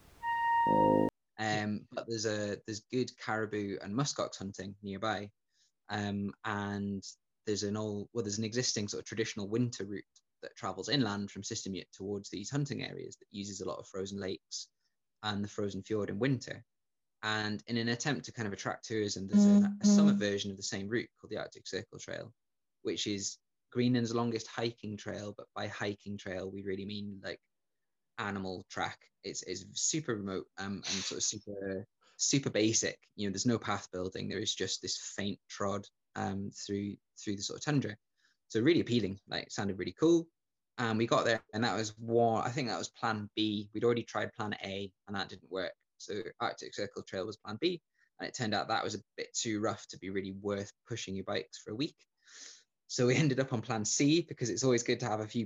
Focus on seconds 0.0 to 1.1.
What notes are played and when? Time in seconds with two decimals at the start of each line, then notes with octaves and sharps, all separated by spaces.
0.23 A#5
0.65 G#1